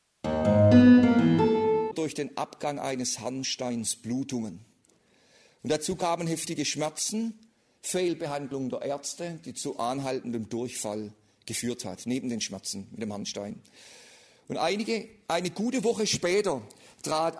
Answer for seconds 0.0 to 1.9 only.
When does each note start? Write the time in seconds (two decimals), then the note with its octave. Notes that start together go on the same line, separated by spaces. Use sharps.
0.24 D#2
0.45 G#2
0.71 B3
1.03 A#3
1.18 E3
1.38 A4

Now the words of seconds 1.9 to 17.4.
durch den Abgang eines Harnsteins Blutungen. Und dazu kamen heftige Schmerzen, Fehlbehandlung der Ärzte, die zu anhaltendem Durchfall geführt hat, neben den Schmerzen mit dem Harnstein. Und einige, eine gute Woche später trat